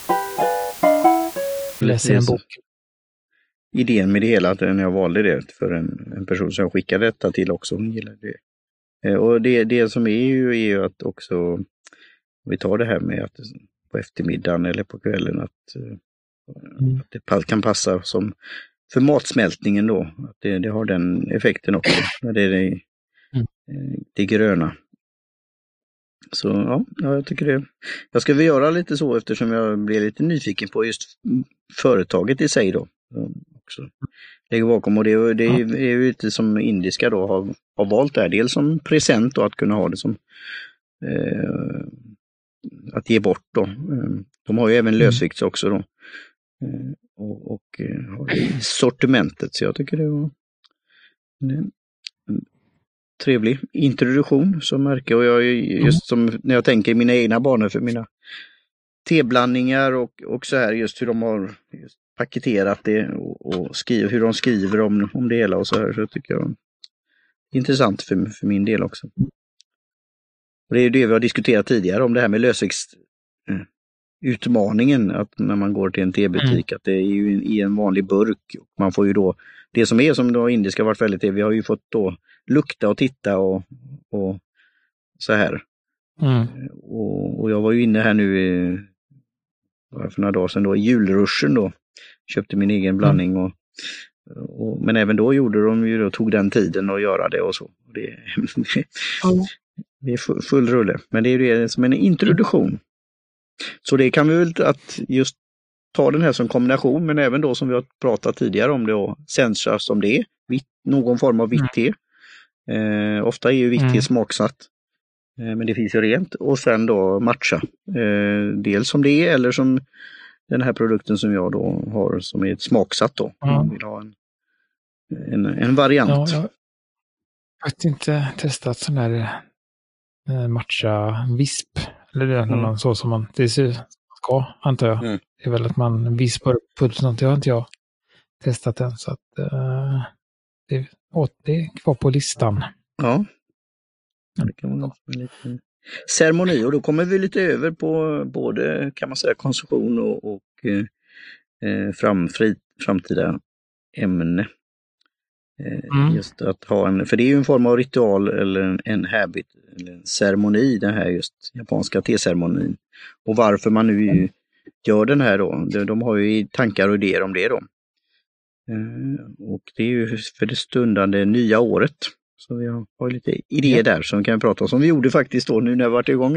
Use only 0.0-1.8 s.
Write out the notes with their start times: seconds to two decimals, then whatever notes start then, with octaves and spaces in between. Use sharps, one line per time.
0.09 G4 B4 B5
0.38 B4 D5 F5 G#5
0.83 D4 D#5 F5 B5
1.04 E4 F#5 B5
1.36 C#5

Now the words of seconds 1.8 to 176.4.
lite en bok. Idén med det hela, när jag valde det för en, en person som jag skickade detta till också, hon gillade det. Eh, och det, det som är ju, är ju att också, om vi tar det här med att på eftermiddagen eller på kvällen, att, eh, mm. att det kan passa som för matsmältningen då, att det, det har den effekten också, när det är det, mm. Eh, det gröna. Så ja, jag tycker det. Jag ska väl göra lite så eftersom jag blev lite nyfiken på just företaget i sig då. Också. Lägger bakom och det, det är, det är ju lite som indiska då har, har valt det här. Dels som present då att kunna ha det som eh, att ge bort då. Eh, de har ju även mm. lösvikts också då. Eh, och, och eh, har det sortimentet så jag tycker det var trevlig introduktion som märke och jag just som när jag tänker i mina egna banor för mina teblandningar och, och så här just hur de har paketerat det och, och skriver, hur de skriver om, om det hela och så här så tycker jag är intressant för, för min del också. Och Det är det vi har diskuterat tidigare om det här med lösviktsutmaningen, eh, att när man går till en tebutik, mm. att det är ju i en vanlig burk. Man får ju då, det som är som då indiska varit väldigt vi har ju fått då lukta och titta och, och så här. Mm. Och, och, jag var ju inne här nu i, för några dagar sedan då, i julruschen då. Köpte min egen mm. blandning och, och, men även då gjorde de ju då, tog den tiden att göra det och så. Det, mm. det är full rulle, men det är ju det som en introduktion. Så det kan vi väl att just ta den här som kombination, men även då som vi har pratat tidigare om det och sensa som det är, någon form av vitt mm. te. Eh, ofta är ju vitt mm. smaksatt. Eh, men det finns ju rent. Och sen då matcha. Eh, dels som det är eller som den här produkten som jag då har som är smaksatt då. Mm. Man vill ha en, en, en variant. Ja, jag har faktiskt inte testat sån här eh, matcha visp. Eller det är mm. någon så som man det ska, antar jag. Mm. Det är väl att man vispar upp pulsen. Det har inte jag testat än. Så att, uh, det det är kvar på listan. Ja. Det kan vara en liten ceremoni och då kommer vi lite över på både kan man säga konsumtion och, och eh, eh fram, fri, framtida ämne. Eh, mm. Just att ha en, för det är ju en form av ritual eller en, en habit, eller en ceremoni, den här just japanska teceremonin. Och varför man nu mm. gör den här då, de, de har ju tankar och idéer om det då. Eh, och det är ju för det stundande nya året. Så vi har lite idéer där som vi kan prata om. Som vi gjorde faktiskt då nu när vi varit igång